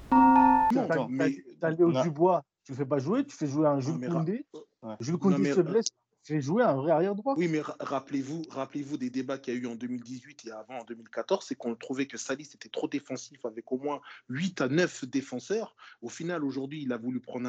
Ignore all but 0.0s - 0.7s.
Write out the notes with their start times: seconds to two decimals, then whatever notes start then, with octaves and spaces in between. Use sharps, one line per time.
0.12 C4 A#5
0.36 A5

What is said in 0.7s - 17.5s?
tu as, Léo Dubois, tu ne fais pas jouer, tu fais jouer un Jules Koundé. Jules Koundé se blesse, fait jouer un vrai arrière droit. Oui, mais rappelez-vous, rappelez-vous des débats qu'il y a eu en 2018 et avant en 2014, c'est qu'on trouvait que Salis était trop défensif avec au moins 8 à 9 défenseurs. Au final, aujourd'hui, il a voulu prendre